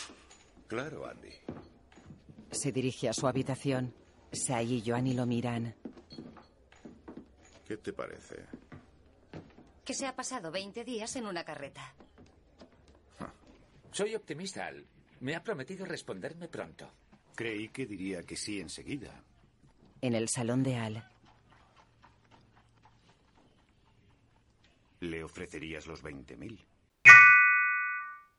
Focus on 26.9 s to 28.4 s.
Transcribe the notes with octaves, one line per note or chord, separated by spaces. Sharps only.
D6 F#6 A#6 B6 C#7 D#7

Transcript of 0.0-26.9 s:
Claro, Andy. Se dirige a su habitación. Sai y Joanny lo miran. ¿Qué te parece? Que se ha pasado 20 días en una carreta. Soy optimista, Al. Me ha prometido responderme pronto. Creí que diría que sí enseguida. En el salón de Al. Le ofrecerías los 20.000.